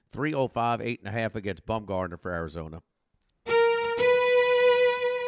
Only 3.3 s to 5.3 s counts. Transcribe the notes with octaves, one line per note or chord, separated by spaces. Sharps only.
A#4
B4